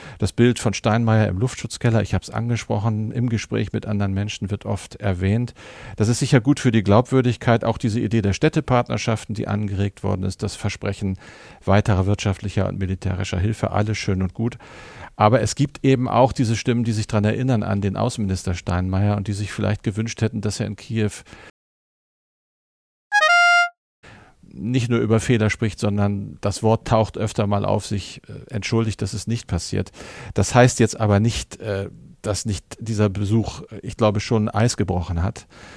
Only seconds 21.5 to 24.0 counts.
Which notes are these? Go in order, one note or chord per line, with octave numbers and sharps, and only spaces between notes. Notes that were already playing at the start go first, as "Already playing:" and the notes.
G#5
D#5
F5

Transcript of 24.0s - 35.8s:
nicht nur über Fehler spricht, sondern das Wort taucht öfter mal auf, sich äh, entschuldigt, dass es nicht passiert. Das heißt jetzt aber nicht, äh, dass nicht dieser Besuch, äh, ich glaube, schon Eis gebrochen hat.